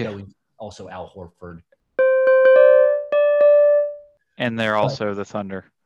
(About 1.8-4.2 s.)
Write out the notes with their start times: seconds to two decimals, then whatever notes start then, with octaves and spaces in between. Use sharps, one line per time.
1.99 C5
2.27 C5
2.45 C5
2.56 D5
3.12 D5
3.41 D5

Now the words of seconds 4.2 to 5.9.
And they're also but, the Thunder.